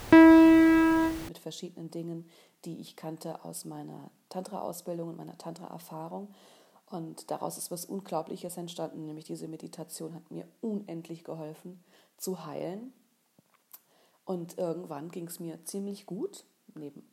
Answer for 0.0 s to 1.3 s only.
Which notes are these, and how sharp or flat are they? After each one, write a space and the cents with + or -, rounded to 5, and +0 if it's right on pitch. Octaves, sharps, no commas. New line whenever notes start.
E4 -30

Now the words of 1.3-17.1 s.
mit verschiedenen Dingen, die ich kannte aus meiner Tantra-Ausbildung und meiner Tantra-Erfahrung. Und daraus ist was Unglaubliches entstanden, nämlich diese Meditation hat mir unendlich geholfen zu heilen. Und irgendwann ging es mir ziemlich gut, neben,